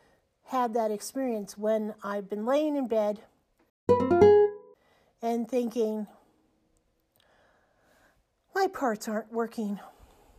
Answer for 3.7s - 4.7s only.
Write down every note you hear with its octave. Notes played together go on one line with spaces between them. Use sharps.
B4
C4
F4
G#4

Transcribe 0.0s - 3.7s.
had that experience when I've been laying in bed